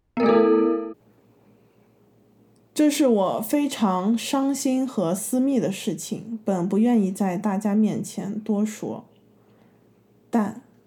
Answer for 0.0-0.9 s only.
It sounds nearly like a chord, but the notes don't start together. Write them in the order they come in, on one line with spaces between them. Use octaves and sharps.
B3 A#4 A3 A4 E4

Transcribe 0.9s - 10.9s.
这是我非常伤心和私密的事情，本不愿意在大家面前多说，但